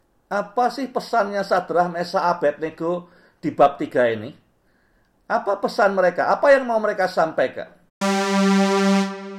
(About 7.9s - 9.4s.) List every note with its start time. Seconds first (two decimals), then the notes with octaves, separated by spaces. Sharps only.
8.01 G3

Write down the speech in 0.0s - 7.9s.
Apa sih pesannya Sadrah, Mesa, Abednego di bab 3 ini? Apa pesan mereka? Apa yang mau mereka sampaikan?